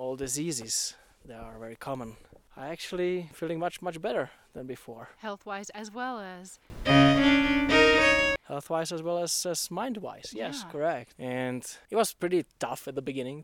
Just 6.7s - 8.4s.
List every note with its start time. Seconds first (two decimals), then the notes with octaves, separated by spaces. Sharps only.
6.86 C#3 D#5
7.18 C#4 D4
7.68 D#4 A#4
8.01 C#5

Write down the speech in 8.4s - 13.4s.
health wise as well as, as mind wise. Yes, Yeah. correct. And it was pretty tough at the beginning,